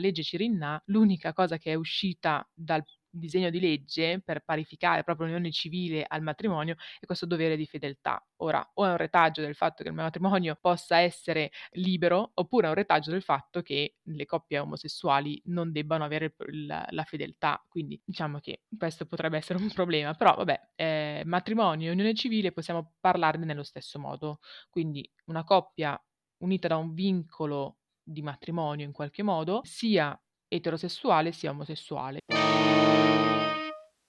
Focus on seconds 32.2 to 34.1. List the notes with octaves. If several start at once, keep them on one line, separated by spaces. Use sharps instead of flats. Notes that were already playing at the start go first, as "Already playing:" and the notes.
A2 D#3 D#4 D5 D#5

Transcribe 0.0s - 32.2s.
legge Cirinna l'unica cosa che è uscita dal disegno di legge per parificare proprio l'unione civile al matrimonio è questo dovere di fedeltà. Ora, o è un retaggio del fatto che il matrimonio possa essere libero, oppure è un retaggio del fatto che le coppie omosessuali non debbano avere la, la fedeltà. Quindi diciamo che questo potrebbe essere un problema, però vabbè, eh, matrimonio e unione civile possiamo parlarne nello stesso modo. Quindi una coppia unita da un vincolo di matrimonio in qualche modo, sia eterosessuale sia omosessuale.